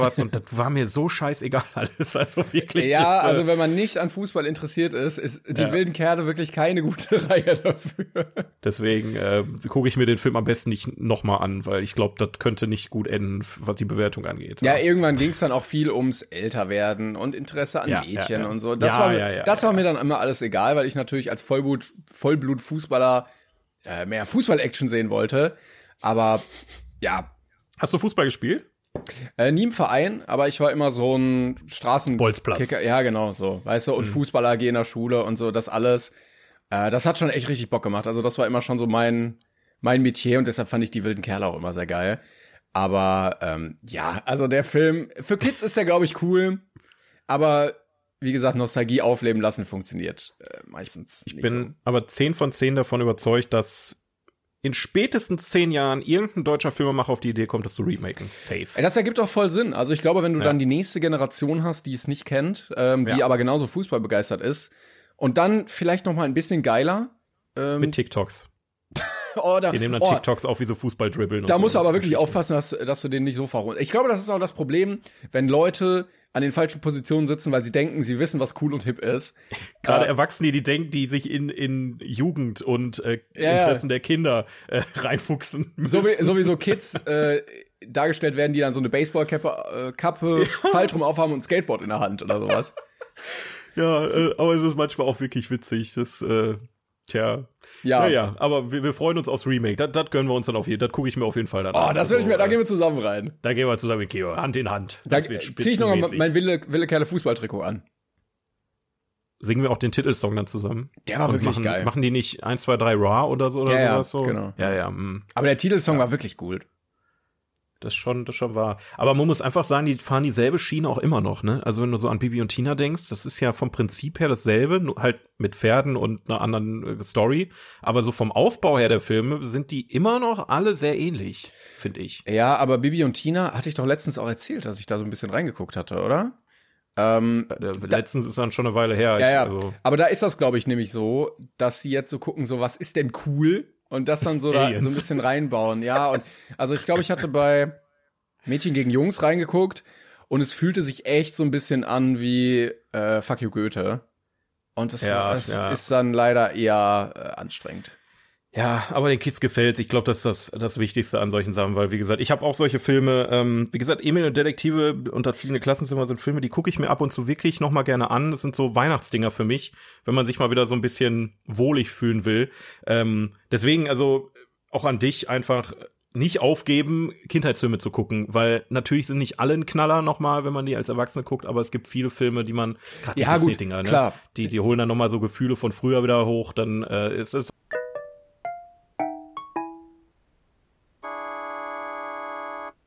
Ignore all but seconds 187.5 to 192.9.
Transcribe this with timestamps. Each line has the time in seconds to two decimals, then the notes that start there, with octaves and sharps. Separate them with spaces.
187.71 B4 D#5 A6
187.95 D5
188.45 F5
188.99 D#4 E5 F#5 G5
189.37 C#6
189.56 E4 G#5
191.03 D4 E4 G#4 C#6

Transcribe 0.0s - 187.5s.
was und das war mir so scheißegal alles. Also wirklich. Ja, also wenn man nicht an Fußball interessiert ist, ist die ja. wilden Kerle wirklich keine gute Reihe dafür. Deswegen äh, gucke ich mir den Film am besten nicht nochmal an, weil ich glaube, das könnte nicht gut enden, was die Bewertung angeht. Ja, irgendwann ging es dann auch viel ums Älterwerden und Interesse an ja, Mädchen und so. Das, war, mir, das war mir dann immer alles egal, weil ich natürlich als Vollblut Vollblut-Fußballer äh, mehr Fußball-Action sehen wollte. Aber ja. Hast du Fußball gespielt? Äh, nie im Verein, aber ich war immer so ein Straßen Bolzplatz. Ja, genau so. Weißt du, und mhm. Fußballer gehen in der Schule und so, das alles. Äh, das hat schon echt richtig Bock gemacht. Also das war immer schon so mein, mein Metier und deshalb fand ich die wilden Kerle auch immer sehr geil. Aber ähm, ja, also der Film, für Kids ist der, glaube ich, cool. Aber wie gesagt, Nostalgie aufleben lassen funktioniert äh, meistens. Ich bin so. aber zehn von zehn davon überzeugt, dass in spätestens zehn Jahren irgendein deutscher Filmemacher auf die Idee kommt, das zu remaken. Safe. Das ergibt auch voll Sinn. Also ich glaube, wenn du ja. dann die nächste Generation hast, die es nicht kennt, ähm, die ja. aber genauso Fußball begeistert ist, und dann vielleicht noch mal ein bisschen geiler. Ähm, Mit TikToks. oh, da, die nehmen dann oh, TikToks auf, wie so Fußball dribbeln. Da musst so. du aber wirklich aufpassen, dass, dass du den nicht so verrundest. Ich glaube, das ist auch das Problem, wenn Leute an den falschen Positionen sitzen, weil sie denken, sie wissen, was cool und hip ist. Gerade äh, Erwachsene, die denken, die sich in, in Jugend und äh, ja, Interessen der Kinder äh, reinfuchsen. Müssen. So wie, sowieso Kids, äh, dargestellt werden, die dann so eine Baseballkappe, äh, Kappe, falsch rum aufhaben und ein Skateboard in der Hand oder sowas. Ja, äh, aber es ist manchmal auch wirklich witzig. Das, äh, tja. Ja. Naja, aber wir, wir freuen uns aufs Remake. Das, das gönnen wir uns dann auf jeden Fall. Das gucke ich mir auf jeden Fall dann Oh, an. das will ich mir, da äh, gehen wir zusammen rein. Da gehen wir zusammen mit Keo, Hand in Hand. Da Das wird ziehe ich noch mal mein Wille, Wille Kerle Fußballtrikot an. Singen wir auch den Titelsong dann zusammen. Der war Und wirklich machen, geil. Machen die nicht 1, 2, 3 Raw oder so oder Ja, ja, sowas so? genau. Ja, ja, mm. Aber der Titelsong war wirklich gut. Das schon, das schon war. Aber man muss einfach sagen, die fahren dieselbe Schiene auch immer noch, ne? Also wenn du so an Bibi und Tina denkst, das ist ja vom Prinzip her dasselbe, nur halt mit Pferden und einer anderen äh, Story. Aber so vom Aufbau her der Filme sind die immer noch alle sehr ähnlich, finde ich. Ja, aber Bibi und Tina hatte ich doch letztens auch erzählt, dass ich da so ein bisschen reingeguckt hatte, oder? Ähm, Äh, Letztens ist dann schon eine Weile her. ja, ja. Also, Aber da ist das, glaube ich, nämlich so, dass sie jetzt so gucken, so was ist denn cool? Und das dann so da so ein bisschen reinbauen. Ja, und also ich glaube, ich hatte bei Mädchen gegen Jungs reingeguckt und es fühlte sich echt so ein bisschen an wie äh, Fuck you Goethe. Und es, Ja, es ja. ist dann leider eher äh, anstrengend. Ja, aber den Kids gefällt's. Ich glaube, das ist das, das Wichtigste an solchen Sachen, weil wie gesagt, ich habe auch solche Filme, ähm, wie gesagt, Emil und Detektive und das fliegende Klassenzimmer sind Filme, die gucke ich mir ab und zu wirklich noch mal gerne an. Das sind so Weihnachtsdinger für mich, wenn man sich mal wieder so ein bisschen wohlig fühlen will. Ähm, deswegen, also auch an dich einfach nicht aufgeben, Kindheitsfilme zu gucken, weil natürlich sind nicht alle ein Knaller nochmal, wenn man die als Erwachsene guckt, aber es gibt viele Filme, die man, gerade die Ja, gut, Disney-Dinger, ne? Die, die holen dann nochmal so Gefühle von früher wieder hoch, dann äh, ist es